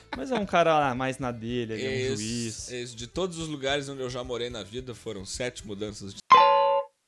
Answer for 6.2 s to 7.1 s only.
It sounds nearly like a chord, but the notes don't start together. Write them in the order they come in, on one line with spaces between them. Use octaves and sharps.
C6 B4 A5 C#5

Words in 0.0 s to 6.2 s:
Mas é um cara mais na dele, ele é um Esse- juiz. esse- de todos os lugares onde eu já morei na vida, foram sete mudanças de